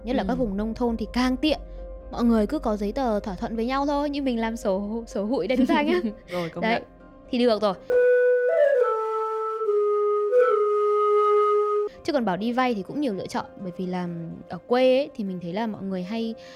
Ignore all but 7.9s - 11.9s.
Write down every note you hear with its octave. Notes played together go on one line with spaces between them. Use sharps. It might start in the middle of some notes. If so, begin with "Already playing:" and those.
Already playing: B4
E5
D5
C#5
B4
A4
G#4
B4
A4
G#4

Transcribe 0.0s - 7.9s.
Nhất là Ừ. các vùng nông thôn thì càng tiện. Mọi người cứ có giấy tờ thỏa thuận với nhau thôi, như mình làm sổ sổ hụi đây chúng ta nhá. Rồi, công Đấy, nhận. thì được rồi.